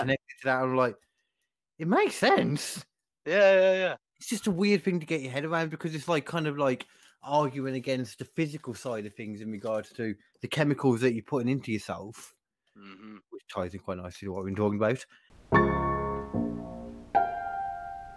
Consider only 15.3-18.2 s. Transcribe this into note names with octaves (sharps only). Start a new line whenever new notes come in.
C#2 F3 C#6 A6
A#1
F5 G5